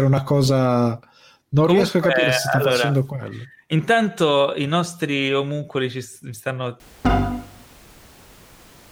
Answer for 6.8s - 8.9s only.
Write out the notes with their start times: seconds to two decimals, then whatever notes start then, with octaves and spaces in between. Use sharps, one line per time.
7.05 G1 B3 F5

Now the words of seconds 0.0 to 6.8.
una cosa... Non Comunque, riesco a capire se sta allora, facendo quello. Intanto i nostri omuncoli ci stanno